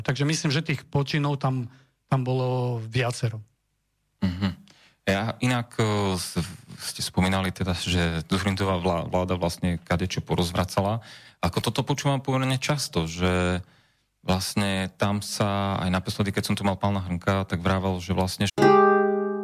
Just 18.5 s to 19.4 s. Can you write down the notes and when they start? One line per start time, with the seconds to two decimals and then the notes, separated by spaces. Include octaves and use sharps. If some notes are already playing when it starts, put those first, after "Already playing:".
18.58 G#3 G4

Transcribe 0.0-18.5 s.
Takže myslím, že tých počinov tam, tam bolo viacero. Mm-hmm. Ja inak e, ste spomínali teda, že Zuhrindová vláda vlastne kadečo porozvracala. Ako toto počúvam pomerne často, že vlastne tam sa, aj naposledy, keď som tu mal pána Hrnka, tak vrával, že vlastne,